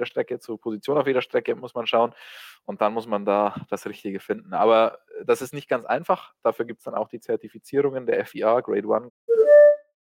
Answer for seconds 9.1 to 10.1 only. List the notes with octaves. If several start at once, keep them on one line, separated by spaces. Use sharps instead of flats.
A#4
A4
D5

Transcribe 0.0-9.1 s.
Strecke zu Position auf jeder Strecke muss man schauen und dann muss man da das Richtige finden. Aber das ist nicht ganz einfach. Dafür gibt es dann auch die Zertifizierungen der FIA, Grade 1,